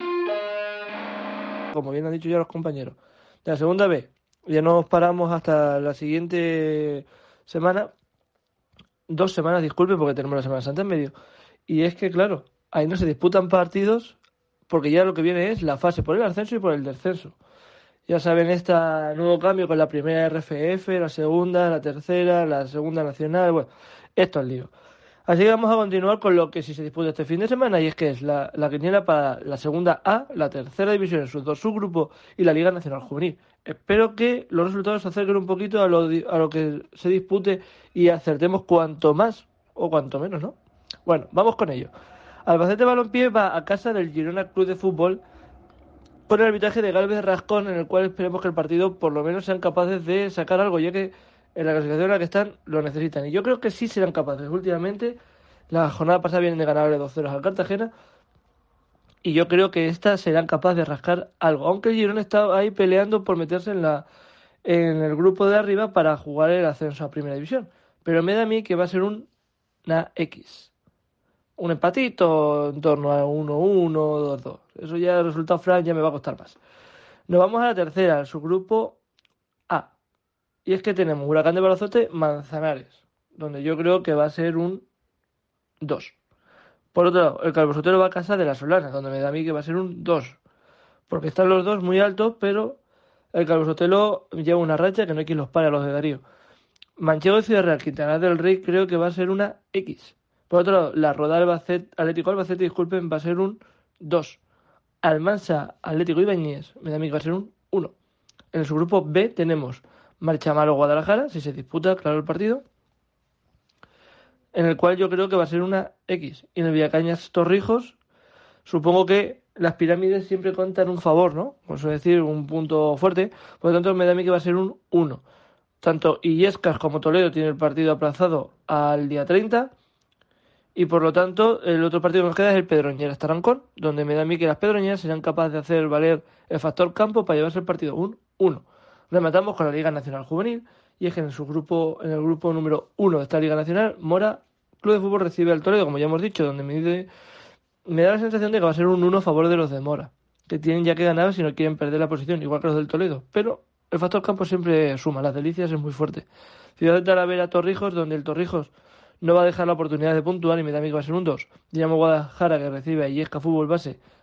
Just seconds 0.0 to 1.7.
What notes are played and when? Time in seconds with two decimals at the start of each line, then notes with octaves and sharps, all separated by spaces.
0.01 F4
0.27 G#4 D#5
0.90 D3 G#3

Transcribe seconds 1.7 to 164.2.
como bien han dicho ya los compañeros. De la segunda B ya nos paramos hasta la siguiente semana, dos semanas, disculpen, porque tenemos la Semana Santa en medio. Y es que, claro, ahí no se disputan partidos porque ya lo que viene es la fase por el ascenso y por el descenso. Ya saben, este nuevo cambio con la primera RFF, la segunda, la tercera, la segunda nacional, bueno, esto es lío. Así que vamos a continuar con lo que sí se disputa este fin de semana y es que es la, la quiniela para la segunda A, la tercera división en sus dos subgrupos y la Liga Nacional Juvenil. Espero que los resultados se acerquen un poquito a lo, a lo que se dispute y acertemos cuanto más o cuanto menos, ¿no? Bueno, vamos con ello. Albacete Balompié va a casa del Girona Club de Fútbol con el arbitraje de Galvez Rascón, en el cual esperemos que el partido por lo menos sean capaces de sacar algo, ya que en la clasificación en la que están lo necesitan. Y yo creo que sí serán capaces. Últimamente, la jornada pasada vienen de ganarle 2-0 al Cartagena. Y yo creo que esta serán capaces de rascar algo. Aunque el Girona está ahí peleando por meterse en, la, en el grupo de arriba para jugar el ascenso a Primera División. Pero me da a mí que va a ser un, una X un empatito en torno a 1-1, 2-2. Eso ya el resultado final ya me va a costar más. Nos vamos a la tercera, su grupo A. Y es que tenemos Huracán de Balazote, Manzanares, donde yo creo que va a ser un 2. Por otro lado, el Calvo Sotelo va a casa de la Solana, donde me da a mí que va a ser un 2. Porque están los dos muy altos, pero el Calvo Sotelo lleva una racha que no hay quien los pare a los de Darío. Manchego de Ciudad Real, Quintana del Rey, creo que va a ser una X. Por otro lado, la Roda Albacete, Atlético Albacete, disculpen, va a ser un 2. Almansa Atlético Ibáñez, me da a mí que va a ser un 1. En el subgrupo B tenemos Marchamalo Guadalajara, si se disputa, claro, el partido. En el cual yo creo que va a ser una X. Y en el Villacañas Torrijos, supongo que las pirámides siempre cuentan un favor, ¿no? Por eso decir, un punto fuerte. Por lo tanto, me da a mí que va a ser un 1. Tanto Illescas como Toledo tienen el partido aplazado al día 30 y por lo tanto el otro partido que nos queda es el Pedroñeras Tarancón, donde me da a mí que las Pedroñeras serán capaces de hacer valer el factor campo para llevarse el partido un 1. Rematamos con la Liga Nacional Juvenil y es que en su grupo, en el grupo número 1 de esta Liga Nacional, Mora Club de Fútbol recibe al Toledo, como ya hemos dicho, donde me, me da la sensación de que va a ser un 1 a favor de los de Mora, que tienen ya que ganar si no quieren perder la posición, igual que los del Toledo, pero el factor campo siempre suma, las delicias es muy fuerte. Ciudad de Talavera Torrijos, donde el Torrijos no va a dejar la oportunidad de puntuar y me da a mí que va a ser un 2. Dinamo Guadalajara que recibe a Iesca Fútbol Base